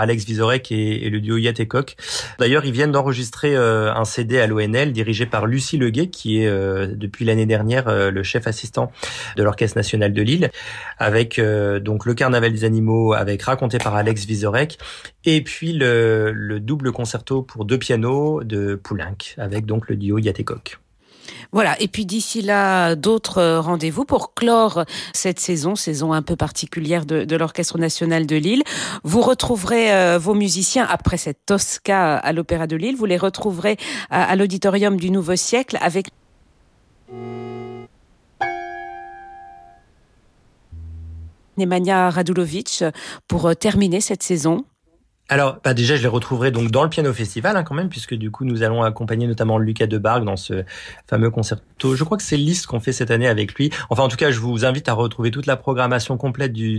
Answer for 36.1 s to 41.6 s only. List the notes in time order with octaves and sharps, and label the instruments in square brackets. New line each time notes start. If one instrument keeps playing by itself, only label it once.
[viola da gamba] A#2 G#4 [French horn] F#4
[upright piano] F4 G5 G#6 C#7
[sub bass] E2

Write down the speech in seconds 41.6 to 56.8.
Nemanja Radulovic pour euh, terminer cette saison. Alors, bah déjà, je les retrouverai donc dans le Piano Festival hein, quand même, puisque du coup, nous allons accompagner notamment Lucas Debargue dans ce fameux concerto. Je crois que c'est Liste qu'on fait cette année avec lui. Enfin, en tout cas, je vous invite à retrouver toute la programmation complète du,